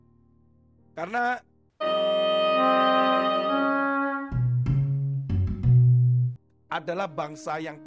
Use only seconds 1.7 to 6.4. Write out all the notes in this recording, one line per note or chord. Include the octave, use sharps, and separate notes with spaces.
F2 G3 D#5
C4
C#4
B2
C#3
F#2
F#3
B2